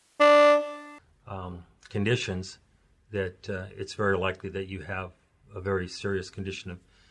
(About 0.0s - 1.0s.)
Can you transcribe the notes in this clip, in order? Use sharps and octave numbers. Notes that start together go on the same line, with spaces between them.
D4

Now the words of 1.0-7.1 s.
um, conditions, that uh, it's very likely that you have a very serious condition of